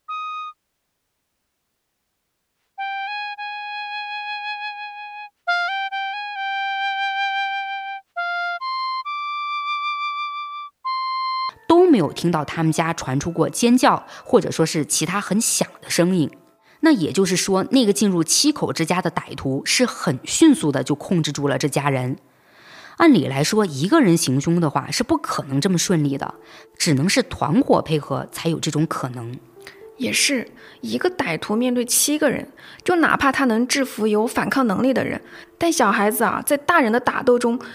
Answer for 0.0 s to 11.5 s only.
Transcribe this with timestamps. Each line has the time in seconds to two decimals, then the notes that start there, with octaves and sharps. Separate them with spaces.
0.08 D#6
2.78 G5
3.07 G#5
3.37 G#5
5.47 F5
5.68 G5
5.91 G5
6.13 G#5
6.36 G5
8.16 F5
8.60 C6
9.05 D6
10.85 C6